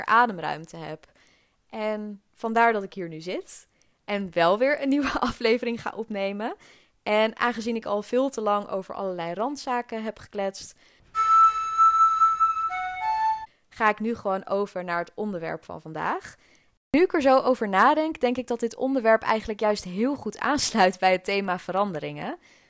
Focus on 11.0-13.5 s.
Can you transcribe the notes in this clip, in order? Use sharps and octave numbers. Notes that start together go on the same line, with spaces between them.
E6
F#5
A5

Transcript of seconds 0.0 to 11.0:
ademruimte heb. En vandaar dat ik hier nu zit en wel weer een nieuwe aflevering ga opnemen. En aangezien ik al veel te lang over allerlei randzaken heb gekletst,